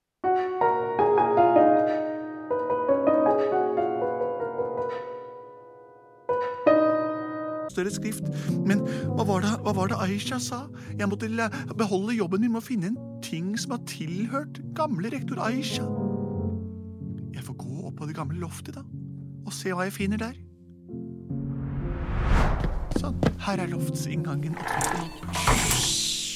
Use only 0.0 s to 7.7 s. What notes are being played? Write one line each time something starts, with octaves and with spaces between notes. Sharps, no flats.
F#4 F#5
A#4 A#5
G#4 G#5
G#4 G#5
F4 F5
D#4 D#5
B4
B4
C#4 C#5
D#4 D#5
G#4 G#5
F#4 F#5
F4 F5
B4
B4
A#4
B4
B4
B4
D#4 D#5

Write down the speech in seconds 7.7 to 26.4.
større skrift. Men hva var det, hva var det Aisha sa? Jeg måtte beholde jobben min med å finne en ting som har tilhørt gamle rektor Aisha. Jeg får gå opp på det gamle loftet, da. Og se hva jeg finner der. Sånn. Her er loftsinngangen opp.